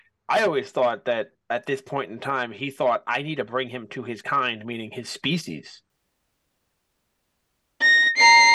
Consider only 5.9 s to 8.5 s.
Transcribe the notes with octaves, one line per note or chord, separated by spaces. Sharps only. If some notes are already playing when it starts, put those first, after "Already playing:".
A#6
A#5 C7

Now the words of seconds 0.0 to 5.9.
I always thought that at this point in time, he thought I need to bring him to his kind, meaning his species.